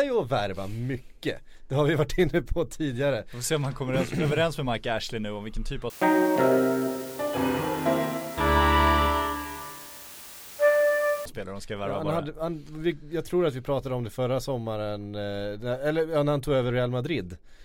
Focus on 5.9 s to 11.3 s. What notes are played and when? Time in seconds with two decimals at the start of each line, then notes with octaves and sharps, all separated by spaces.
6.02 F#3 D#4 G5 A#5
6.38 C3 A#4 E5
7.19 D4
7.33 F1 C2 C3 B4 G#5 F#7
7.54 F2 D#3
7.85 A#3 C4 E4 G4
8.37 D2 D4 E4 G#4 A#5 B5
10.59 D5